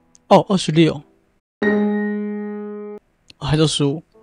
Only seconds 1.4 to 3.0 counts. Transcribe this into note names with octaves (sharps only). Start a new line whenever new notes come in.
G#3 A#6